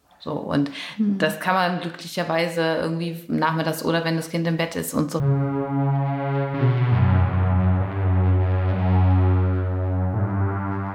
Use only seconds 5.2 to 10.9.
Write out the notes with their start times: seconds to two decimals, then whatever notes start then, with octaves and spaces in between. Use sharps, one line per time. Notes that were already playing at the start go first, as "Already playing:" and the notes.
Already playing: C#3
6.54 C#3
6.60 B2
6.92 G2
6.97 F#2
7.21 E2
7.32 F#2
7.56 F#2
7.80 G2
8.04 F#2
8.39 F#2
8.71 G2
8.76 F#2
10.13 A2
10.19 G2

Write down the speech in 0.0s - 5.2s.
So, und mhm. das kann man glücklicherweise irgendwie nachmittags oder wenn das Kind im Bett ist und so